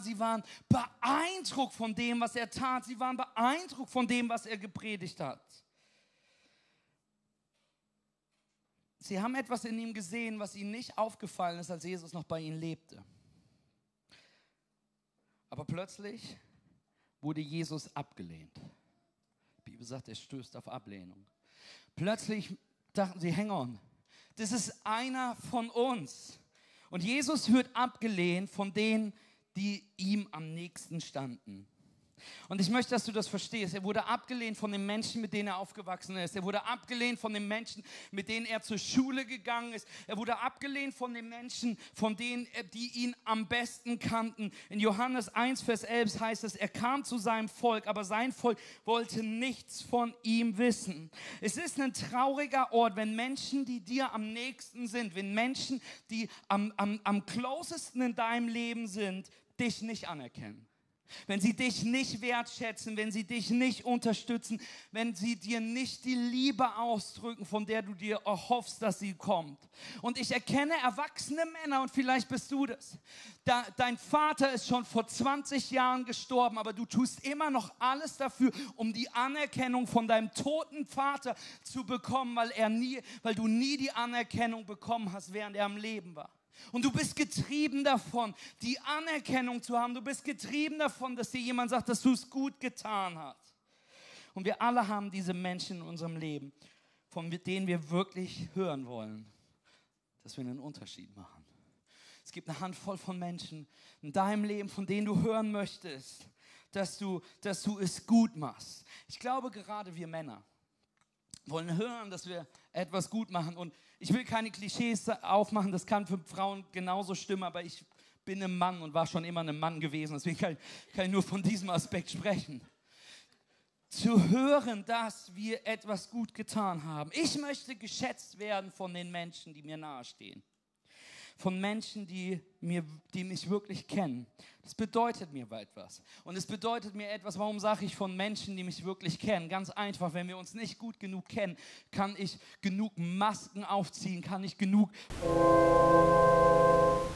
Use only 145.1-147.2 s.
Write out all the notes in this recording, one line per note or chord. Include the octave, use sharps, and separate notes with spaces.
C#3 E3 C5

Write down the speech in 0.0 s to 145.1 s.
Sie waren beeindruckt von dem, was er tat. Sie waren beeindruckt von dem, was er gepredigt hat. Sie haben etwas in ihm gesehen, was ihnen nicht aufgefallen ist, als Jesus noch bei ihnen lebte. Aber plötzlich wurde Jesus abgelehnt. Die Bibel sagt, er stößt auf Ablehnung. Plötzlich dachten sie, hang on, das ist einer von uns. Und Jesus wird abgelehnt von denen, die ihm am nächsten standen. Und ich möchte, dass du das verstehst. Er wurde abgelehnt von den Menschen, mit denen er aufgewachsen ist. Er wurde abgelehnt von den Menschen, mit denen er zur Schule gegangen ist. Er wurde abgelehnt von den Menschen, von denen, die ihn am besten kannten. In Johannes 1, Vers 11 heißt es, er kam zu seinem Volk, aber sein Volk wollte nichts von ihm wissen. Es ist ein trauriger Ort, wenn Menschen, die dir am nächsten sind, wenn Menschen, die am, am, am closesten in deinem Leben sind, dich nicht anerkennen wenn sie dich nicht wertschätzen, wenn sie dich nicht unterstützen, wenn sie dir nicht die Liebe ausdrücken, von der du dir erhoffst, dass sie kommt. Und ich erkenne erwachsene Männer, und vielleicht bist du das. Da, dein Vater ist schon vor 20 Jahren gestorben, aber du tust immer noch alles dafür, um die Anerkennung von deinem toten Vater zu bekommen, weil, er nie, weil du nie die Anerkennung bekommen hast, während er am Leben war. Und du bist getrieben davon, die Anerkennung zu haben. Du bist getrieben davon, dass dir jemand sagt, dass du es gut getan hast. Und wir alle haben diese Menschen in unserem Leben, von denen wir wirklich hören wollen, dass wir einen Unterschied machen. Es gibt eine Handvoll von Menschen in deinem Leben, von denen du hören möchtest, dass du, dass du es gut machst. Ich glaube gerade wir Männer wollen hören, dass wir etwas gut machen. Und ich will keine Klischees aufmachen, das kann für Frauen genauso stimmen, aber ich bin ein Mann und war schon immer ein Mann gewesen, deswegen kann, kann ich nur von diesem Aspekt sprechen. Zu hören, dass wir etwas gut getan haben. Ich möchte geschätzt werden von den Menschen, die mir nahestehen. Von Menschen, die mir, die mich wirklich kennen. Das bedeutet mir etwas. Und es bedeutet mir etwas, warum sage ich von Menschen, die mich wirklich kennen? Ganz einfach, wenn wir uns nicht gut genug kennen, kann ich genug Masken aufziehen, kann ich genug